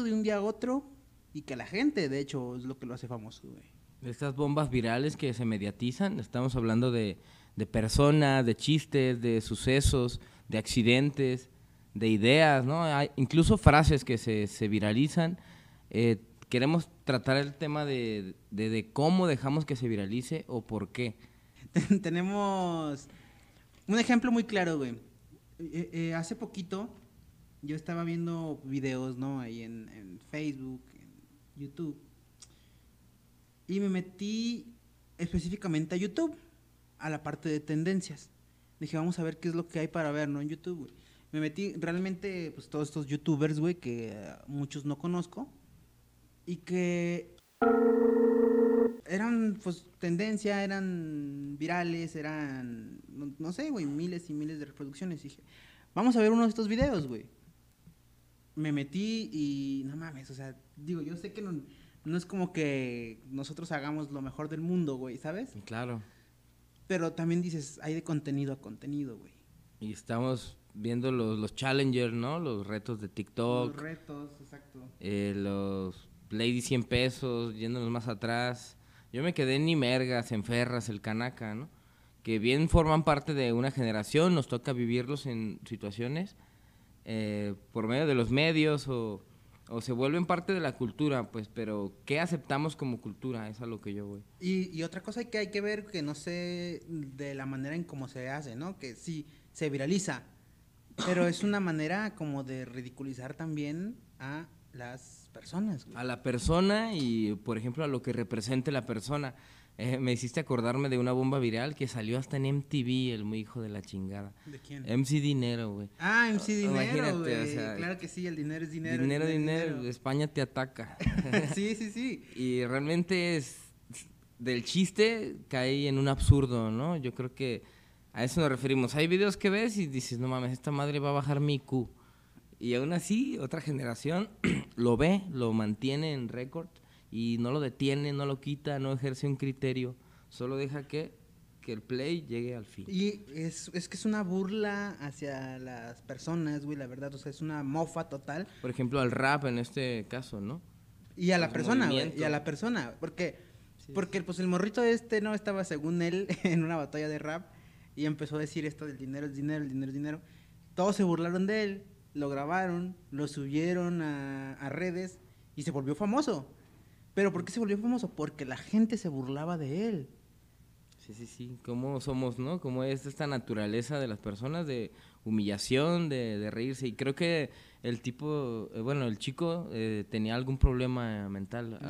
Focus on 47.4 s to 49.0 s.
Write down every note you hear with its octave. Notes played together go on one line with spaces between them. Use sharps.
A#3 C4 A4 A#4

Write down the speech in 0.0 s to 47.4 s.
de un día a otro y que la gente, de hecho, es lo que lo hace famoso, güey. Estas bombas virales que se mediatizan, estamos hablando de, de personas, de chistes, de sucesos, de accidentes, de ideas, ¿no? Hay incluso frases que se, se viralizan. Eh, queremos tratar el tema de, de, cómo dejamos que se viralice o por qué. Tenemos un ejemplo muy claro, güey. Eh, eh, hace poquito yo estaba viendo videos, ¿no? Ahí en, en Facebook, en YouTube. Y me metí específicamente a YouTube, a la parte de tendencias. Dije, vamos a ver qué es lo que hay para ver, ¿no? En YouTube, güey. Me metí realmente, pues todos estos youtubers, güey, que eh, muchos no conozco. Y que